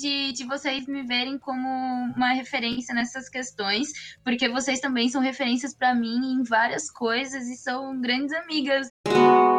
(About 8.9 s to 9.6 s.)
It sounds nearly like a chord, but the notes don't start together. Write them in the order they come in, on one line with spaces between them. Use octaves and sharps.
G#3 F#4 B3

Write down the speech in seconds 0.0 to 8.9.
de, de vocês me verem como uma referência nessas questões, porque vocês também são referências para mim em várias coisas e são grandes amigas,